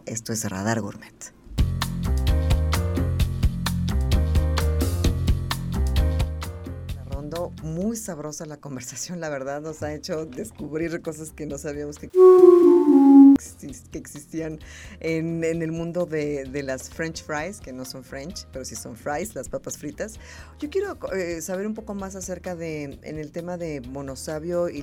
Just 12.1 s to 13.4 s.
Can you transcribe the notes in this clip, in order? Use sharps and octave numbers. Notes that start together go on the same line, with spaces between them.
F#4
F4
D4
C#4